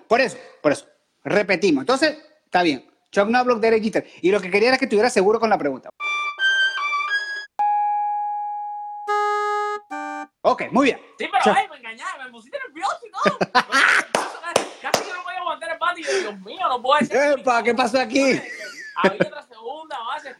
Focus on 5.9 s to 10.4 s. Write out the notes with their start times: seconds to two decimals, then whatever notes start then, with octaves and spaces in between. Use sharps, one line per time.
6.02 D6
6.40 G6
6.80 D6
7.10 G#6
7.59 G#5
9.08 G#4
9.91 D4 G5